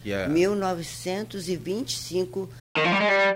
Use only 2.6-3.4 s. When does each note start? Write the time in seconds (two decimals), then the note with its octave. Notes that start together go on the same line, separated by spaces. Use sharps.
2.77 D#3
2.84 F3
2.92 G3
3.00 G#3
3.08 G3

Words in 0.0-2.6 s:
Que é 1925,